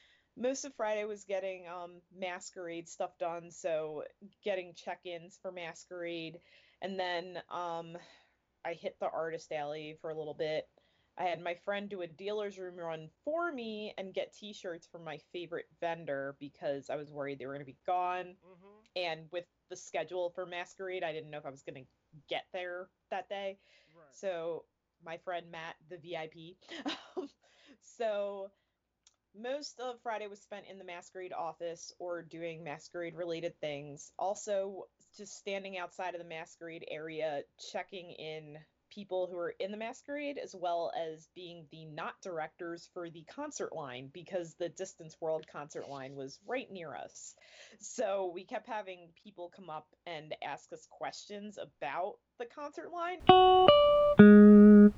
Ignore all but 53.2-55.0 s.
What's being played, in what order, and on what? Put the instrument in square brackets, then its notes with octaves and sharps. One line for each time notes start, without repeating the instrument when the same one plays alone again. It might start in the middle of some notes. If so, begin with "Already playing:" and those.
[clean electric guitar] F#4
D5
G#3